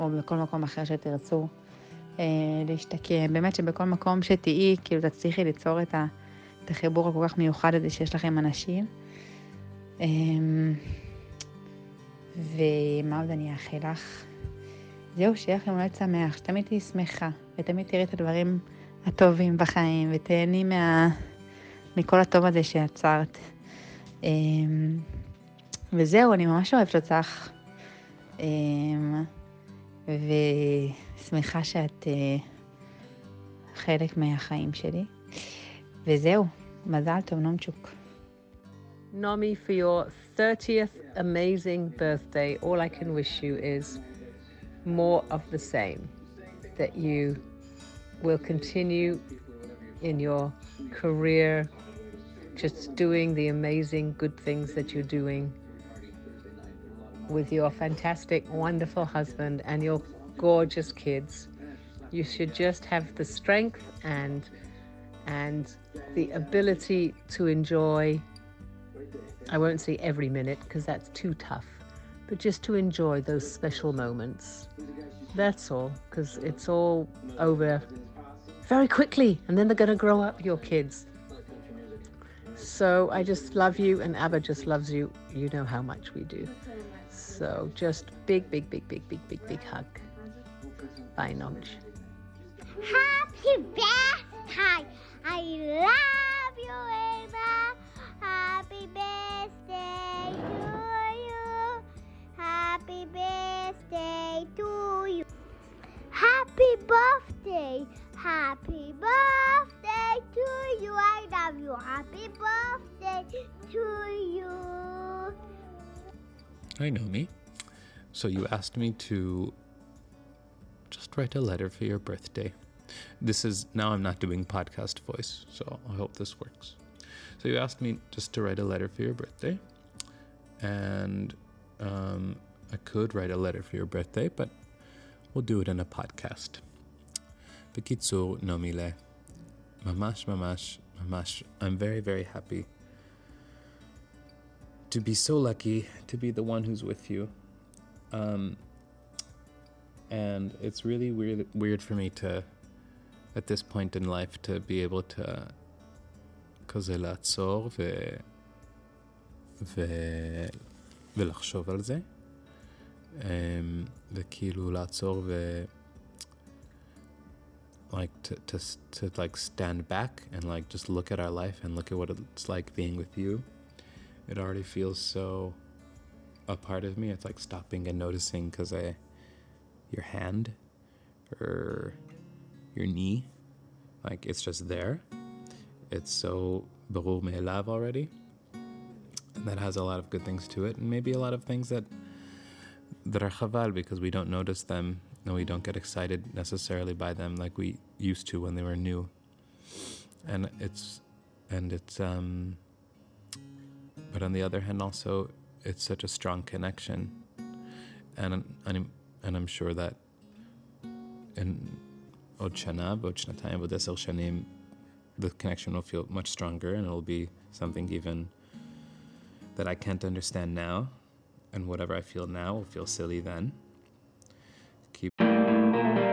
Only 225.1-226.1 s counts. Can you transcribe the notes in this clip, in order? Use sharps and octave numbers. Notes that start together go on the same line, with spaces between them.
A2 G3 A#3
A2
A#2 A#3
A3
G3 A#3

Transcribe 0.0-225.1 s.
או בכל מקום אחר שתרצו אה, להשתקם. באמת שבכל מקום שתהיי, כאילו תצליחי ליצור את החיבור הכל כך מיוחד הזה שיש לכם אנשים. אה, ומה עוד אני אאחל לך? זהו, שיהיה לכם הולדת שמח, שתמיד תהיי שמחה, ותמיד תראי את הדברים הטובים בחיים, ותהני מה... מכל הטוב הזה שיצרת. אה, וזהו, אני ממש אוהבת אותך. ושמחה שאת חלק מהחיים שלי. וזהו, מזל טוב, נומצ'וק. Nomi, for your 30th amazing birthday, all I can wish you is more of the same. That you will continue in your career just doing the amazing good things that you're doing with your fantastic, wonderful husband and your gorgeous kids. You should just have the strength and and the ability to enjoy I won't say every minute because that's too tough, but just to enjoy those special moments. That's all, because it's all over very quickly, and then they're going to grow up, your kids. So I just love you, and Abba just loves you. You know how much we do. So just big, big, big, big, big, big, big hug. Bye, Nomj. Happy birthday! I love you, Ava. Happy birthday to you. Happy birthday to you. Happy birthday. Happy birthday to you. I love you. Happy birthday to you. Hi, Nomi. So you asked me to just write a letter for your birthday. This is now I'm not doing podcast voice, so I hope this works. So you asked me just to write a letter for your birthday, and um, I could write a letter for your birthday, but we'll do it in a podcast. Bikitsu no mile. Mamash, mamash, mamash. I'm very, very happy to be so lucky to be the one who's with you. Um, and it's really weird, weird for me to, at this point in life, to be able to כזה לעצור ו... ו... ולחשוב על זה. Um, וכאילו לעצור ו... like to, to, to like stand back and like just look at our life and look at what it's like being with you it already feels so a part of me. It's like stopping and noticing because I, your hand or your knee, like it's just there. It's so ברור מאליו already. And that has a lot of good things to it, and maybe a lot of things that that are chaval because we don't notice them and we don't get excited necessarily by them like we used to when they were new. And it's and it's um but on the other hand, also it's such a strong connection, and and, and I'm sure that in עוד שנה, בעוד שנתיים, בעוד עשר שנים, the connection will feel much stronger, and it'll be something even that I can't understand now, and whatever I feel now will feel silly then. כי